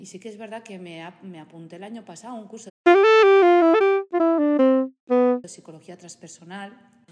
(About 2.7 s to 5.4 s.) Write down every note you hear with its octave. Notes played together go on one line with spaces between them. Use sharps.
F4
G4
A4
G4
F4
E4
A4
G4
F4
E4
D4
C4
B3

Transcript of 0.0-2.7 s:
Y sí que es verdad que me, me apunté el año pasado a un curso